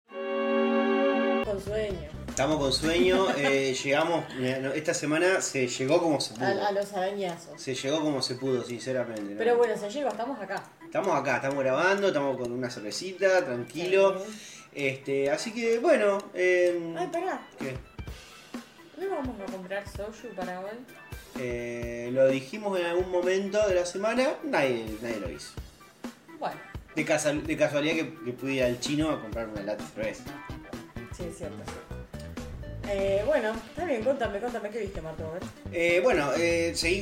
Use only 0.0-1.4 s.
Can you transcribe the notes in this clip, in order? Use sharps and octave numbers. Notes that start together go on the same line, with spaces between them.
A#3 C#4 G4 C#5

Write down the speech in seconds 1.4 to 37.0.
con sueño. Estamos con sueño, eh, llegamos. Esta semana se llegó como se pudo. A, a los arañazos. Se llegó como se pudo, sinceramente. ¿no? Pero bueno, se llega, estamos acá. Estamos acá, estamos grabando, estamos con una cervecita, tranquilo. Este, así que bueno. eh, Ay, pará. ¿qué? ¿No vamos a comprar soju para hoy? Eh, lo dijimos en algún momento de la semana, nadie, nadie lo hizo. Bueno, De, casual- de casualidad que, que pude ir al chino a comprar una lata de cerveza. sí, es cierto. Eh, bueno, está bien, contame, contame qué viste, Marto. Eh, bueno, eh, seguí